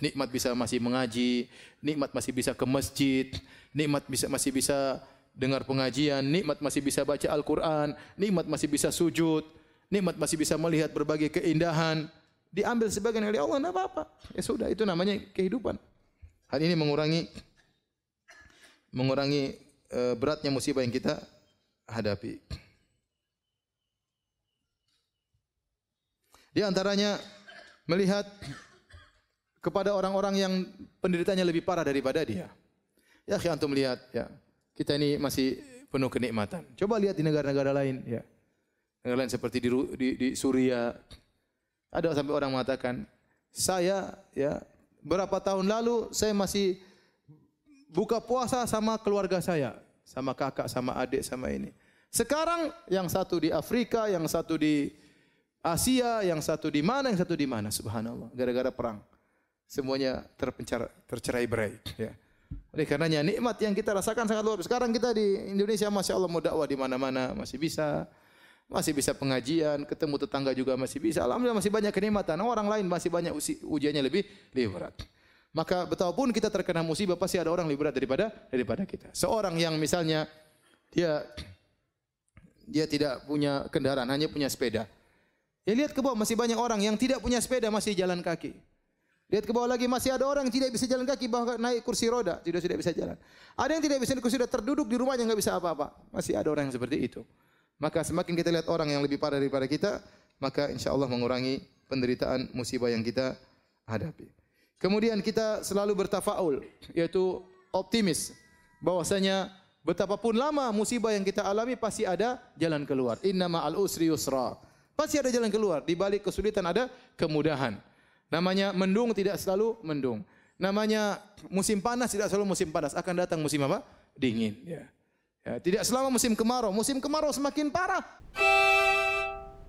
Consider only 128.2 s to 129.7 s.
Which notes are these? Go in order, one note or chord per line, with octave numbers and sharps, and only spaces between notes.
G4 E5 G5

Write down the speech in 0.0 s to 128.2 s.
Nikmat bisa masih mengaji, nikmat masih bisa ke masjid, nikmat bisa masih bisa dengar pengajian, nikmat masih bisa baca Al-Qur'an, nikmat masih bisa sujud, nikmat masih bisa melihat berbagai keindahan. Diambil sebagian oleh Allah, enggak apa-apa. Ya sudah, itu namanya kehidupan. Hal ini mengurangi mengurangi e, beratnya musibah yang kita hadapi. Di antaranya melihat kepada orang-orang yang penderitanya lebih parah daripada dia. Ya, antum melihat ya. Kita ini masih penuh kenikmatan. Coba lihat di negara-negara lain ya. Negara lain seperti di, di, di Suria. Ada sampai orang mengatakan, saya ya berapa tahun lalu saya masih buka puasa sama keluarga saya, sama kakak, sama adik, sama ini. Sekarang yang satu di Afrika, yang satu di Asia, yang satu di mana, yang satu di mana. Subhanallah, gara-gara perang. Semuanya terpencar, tercerai berai. Ya. Oleh karenanya nikmat yang kita rasakan sangat luar. Sekarang kita di Indonesia Masya Allah mau dakwah di mana-mana masih bisa. Masih bisa pengajian, ketemu tetangga juga masih bisa. Alhamdulillah masih banyak kenikmatan. Orang lain masih banyak usi, ujiannya lebih lebih berat. Maka betapapun kita terkena musibah pasti ada orang lebih berat daripada daripada kita. Seorang yang misalnya dia dia tidak punya kendaraan, hanya punya sepeda. Ya lihat ke bawah masih banyak orang yang tidak punya sepeda masih jalan kaki. Lihat ke bawah lagi masih ada orang yang tidak bisa jalan kaki bahkan naik kursi roda tidak tidak bisa jalan. Ada yang tidak bisa kursi roda terduduk di rumahnya nggak bisa apa-apa. Masih ada orang yang seperti itu. Maka semakin kita lihat orang yang lebih parah daripada kita, maka insya Allah mengurangi penderitaan musibah yang kita hadapi. Kemudian kita selalu bertafaul, yaitu optimis bahwasanya betapapun lama musibah yang kita alami pasti ada jalan keluar. Inna ma'al usri yusra. Pasti ada jalan keluar. Di balik kesulitan ada kemudahan. Namanya mendung tidak selalu mendung. Namanya musim panas tidak selalu musim panas. Akan datang musim apa? Dingin. Ya. Ya, tidak selama musim kemarau. Musim kemarau semakin parah.